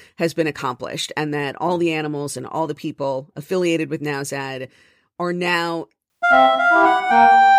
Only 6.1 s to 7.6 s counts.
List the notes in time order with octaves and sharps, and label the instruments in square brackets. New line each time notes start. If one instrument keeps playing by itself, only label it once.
[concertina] F5
C4 E5
F5
E4 G4
F#5
F#5
A#3 G5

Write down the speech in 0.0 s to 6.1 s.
has been accomplished and that all the animals and all the people affiliated with Nowzad are now